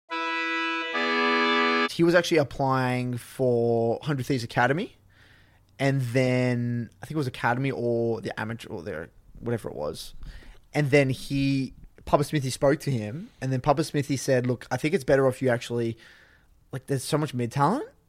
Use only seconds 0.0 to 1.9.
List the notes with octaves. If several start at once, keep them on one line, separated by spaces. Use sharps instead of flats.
E4 B4
B3 E4 G#4 D5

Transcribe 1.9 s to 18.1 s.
he was actually applying for Hundred Thieves Academy, and then I think it was Academy or the amateur or their whatever it was, and then he Papa Smithy spoke to him, and then Papa Smithy said, "Look, I think it's better if you actually like. There's so much mid talent."